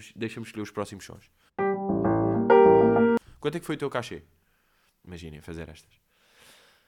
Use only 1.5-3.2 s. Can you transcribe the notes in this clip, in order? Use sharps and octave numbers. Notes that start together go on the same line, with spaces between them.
G3 G4
G3
A1
A1
G3
A#3
G3 G4 A#4
A1
A#3
A#3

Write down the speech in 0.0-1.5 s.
deixa-me escolher os próximos sons.